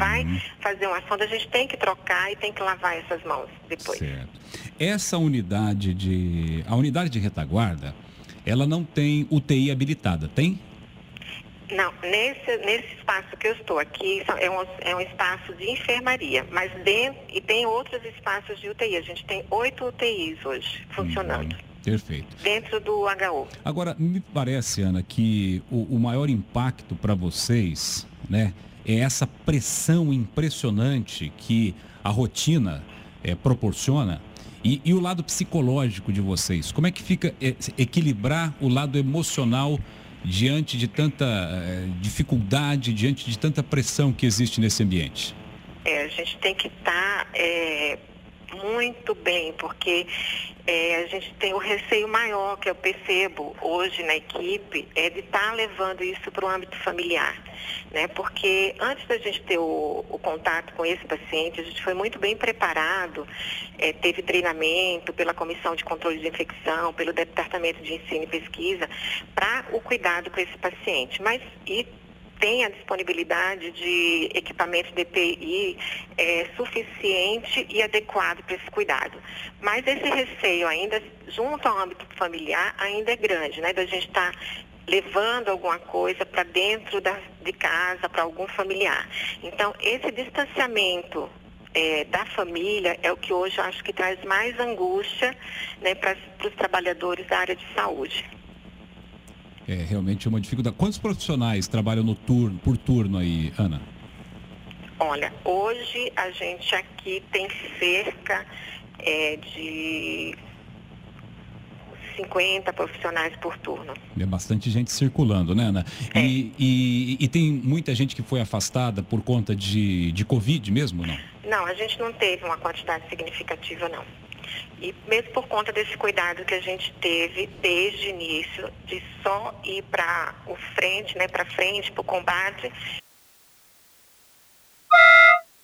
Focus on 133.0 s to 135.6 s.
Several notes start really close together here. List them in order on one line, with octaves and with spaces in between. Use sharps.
D#6 F5 E5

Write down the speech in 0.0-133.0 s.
vai fazer uma sonda, a gente tem que trocar e tem que lavar essas mãos depois. Certo. Essa unidade de. A unidade de retaguarda, ela não tem UTI habilitada, tem? Não, nesse, nesse espaço que eu estou aqui é um, é um espaço de enfermaria, mas dentro, e tem outros espaços de UTI. A gente tem oito UTIs hoje funcionando. Uhum. Perfeito. Dentro do HU. Agora, me parece, Ana, que o, o maior impacto para vocês, né, é essa pressão impressionante que a rotina é, proporciona e, e, o lado psicológico de vocês. Como é que fica é, equilibrar o lado emocional diante de tanta é, dificuldade, diante de tanta pressão que existe nesse ambiente? É, a gente tem que estar tá, é, muito bem, porque é, a gente tem o receio maior que eu percebo hoje na equipe é de estar tá levando isso para o âmbito familiar, né? Porque antes da gente ter o, o, contato com esse paciente, a gente foi muito bem preparado, é, teve treinamento pela Comissão de Controle de Infecção, pelo Departamento de Ensino e Pesquisa, para o cuidado com esse paciente. Mas e tem a disponibilidade de equipamentos de EPI é, suficiente e adequado para esse cuidado. Mas esse receio ainda, junto ao âmbito familiar, ainda é grande, né? Da gente estar tá levando alguma coisa para dentro da, de casa, para algum familiar. Então, esse distanciamento é, da família é o que hoje eu acho que traz mais angústia né, para os trabalhadores da área de saúde é realmente uma dificuldade. Quantos profissionais trabalham no turno, por turno aí, Ana? Olha, hoje a gente aqui tem cerca é, de 50 profissionais por turno. É bastante gente circulando, né, Ana? É. E, e, e, tem muita gente que foi afastada por conta de, de Covid mesmo, não? Não, a gente não teve uma quantidade significativa, não. E mesmo por conta desse cuidado que a gente teve desde o início, de só ir para o frente, né, para frente, para o combate,